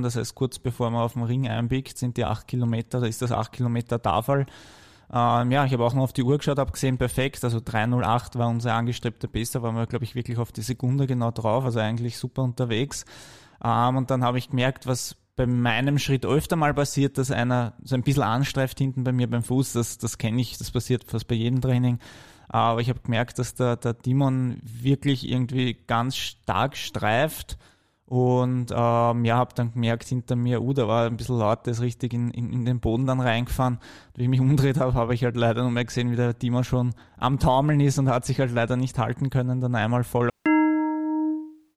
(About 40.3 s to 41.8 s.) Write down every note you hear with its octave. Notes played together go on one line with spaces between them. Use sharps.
D#4